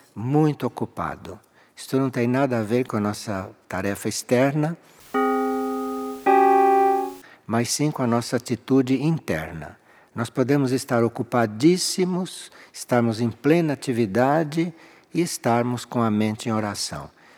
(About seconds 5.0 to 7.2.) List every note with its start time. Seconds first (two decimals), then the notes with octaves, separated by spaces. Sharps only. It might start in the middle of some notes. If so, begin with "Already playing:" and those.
5.14 C4 G#4
6.26 C#4 F#4 G4 G#5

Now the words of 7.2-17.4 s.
mas sim com a nossa atitude interna. Nós podemos estar ocupadíssimos, estarmos em plena atividade e estarmos com a mente em oração.